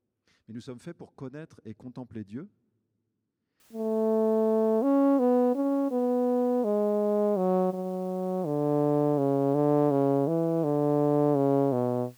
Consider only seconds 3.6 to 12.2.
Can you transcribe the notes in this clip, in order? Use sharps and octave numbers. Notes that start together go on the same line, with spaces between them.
A3
C#4
B3
C#4
B3
G#3
F#3
F#3
D3
C#3
D3
C#3
E3
D3
C#3
B2